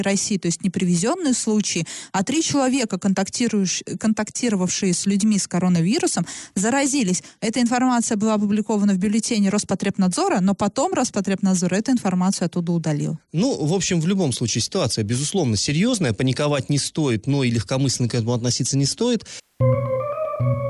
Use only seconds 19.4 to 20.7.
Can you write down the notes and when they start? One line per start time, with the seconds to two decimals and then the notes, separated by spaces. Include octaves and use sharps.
19.60 B2 C5
19.73 C#5
19.86 C5
20.00 D5
20.12 D#5
20.25 D5
20.40 B2 C#5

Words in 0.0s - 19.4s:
России, то есть не привезенные случаи, а три человека, контактировавшие с людьми с коронавирусом, заразились. Эта информация была опубликована в бюллетене Роспотребнадзора, но потом Роспотребнадзор эту информацию оттуда удалил. Ну, в общем, в любом случае ситуация, безусловно, серьезная, паниковать не стоит, но и легкомысленно к этому относиться не стоит.